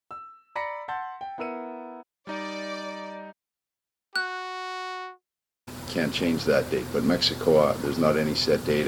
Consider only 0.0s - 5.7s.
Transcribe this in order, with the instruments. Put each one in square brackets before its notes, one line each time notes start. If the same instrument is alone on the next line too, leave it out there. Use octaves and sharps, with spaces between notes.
[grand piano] E6
D5 A#5 B5 A#6 B6 C#7
F#5 A5 C6 E6 G6 A6
G5
B3 E4 A#4 E6 C#7 D#7
[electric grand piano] G3 D#4 D#5 [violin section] D5
[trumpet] F#4 [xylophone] F#6